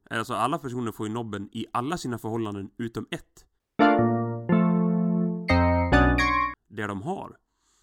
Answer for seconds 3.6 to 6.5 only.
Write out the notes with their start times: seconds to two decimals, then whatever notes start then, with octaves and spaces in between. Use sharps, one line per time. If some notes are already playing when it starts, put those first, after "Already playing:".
3.79 A3 A#3 D4 F4 F5
3.98 A#2
4.49 F3 A3
5.48 F2 C4 D#5 A#5 C7 C#7
5.92 B1 C#4 D4 F#5 D#6 A6
6.18 C6 C#6 G#6 A#6 D7